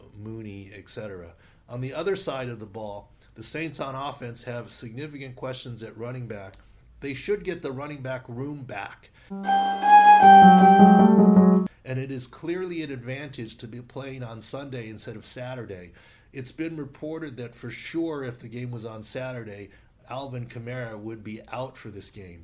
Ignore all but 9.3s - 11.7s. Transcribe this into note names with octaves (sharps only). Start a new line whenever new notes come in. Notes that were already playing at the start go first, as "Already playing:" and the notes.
Already playing: G3
G5
G#5
G3 G5
F#3
G3 G5
F#3 G#3
G3 A3
F#3 G#3
F#3 G#3